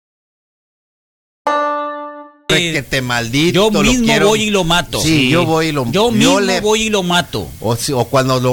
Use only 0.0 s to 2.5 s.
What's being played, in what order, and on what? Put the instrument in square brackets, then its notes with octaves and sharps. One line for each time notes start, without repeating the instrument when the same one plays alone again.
[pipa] D4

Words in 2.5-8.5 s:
requete maldito, yo mismo quiero". voy y lo mato. Sí, yo voy y lo Yo yo mismo le- voy y lo mato. O, si- o cuando lo,